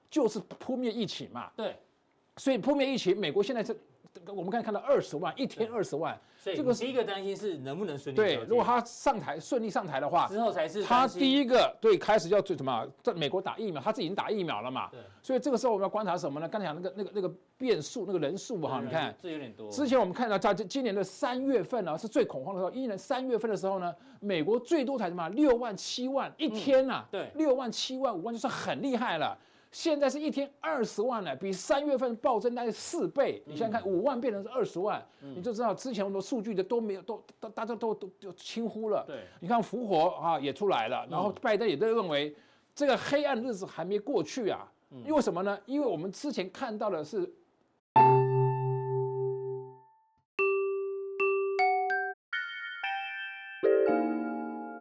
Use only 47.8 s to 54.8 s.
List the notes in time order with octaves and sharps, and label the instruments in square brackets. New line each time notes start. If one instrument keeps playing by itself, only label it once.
[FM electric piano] C3 G4 [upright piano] A5
[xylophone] G4
G4
F#5
G6
[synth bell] F6 F#6 A6 A#6 C#7 G7
G5 G6 A6 D7 E7 G7
E4 G4 A4 C5 D5
A#3 D#4 F5 G#5 F6